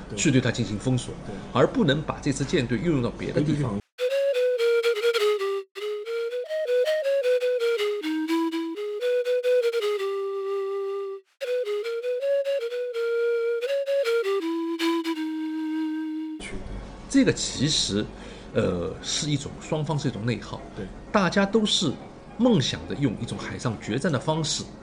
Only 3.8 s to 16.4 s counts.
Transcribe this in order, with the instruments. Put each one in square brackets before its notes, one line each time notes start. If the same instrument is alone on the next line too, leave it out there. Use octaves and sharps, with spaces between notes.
[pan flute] B4
C#5
B4
A#4
A#4
G#4
A#4
A#4
G#4
G4
G4
G#4
A#4
B4
E5
D#5
B4
D#5
C#5
B4
B4
A#4
G#4
D#4
E4
E4
G#4
B4
B4
B4
A#4
A#4
G#4
G4
C#5
B4
G#4
A#4
B4
C#5
C#5
A#4
B4
A#4
B4
C#5
C#5
A#4
G4
E4
E4
E4
D#4